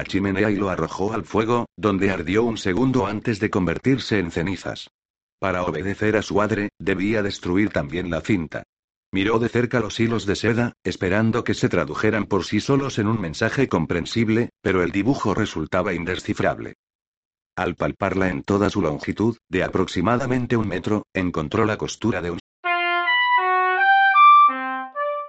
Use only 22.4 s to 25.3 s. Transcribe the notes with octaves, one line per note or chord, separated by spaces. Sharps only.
F4
B5
F#4
G5
D6
C4
D5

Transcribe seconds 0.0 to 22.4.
chimenea y lo arrojó al fuego, donde ardió un segundo antes de convertirse en cenizas. Para obedecer a su padre, debía destruir también la cinta. Miró de cerca los hilos de seda, esperando que se tradujeran por sí solos en un mensaje comprensible, pero el dibujo resultaba indescifrable. Al palparla en toda su longitud, de aproximadamente un metro, encontró la costura de un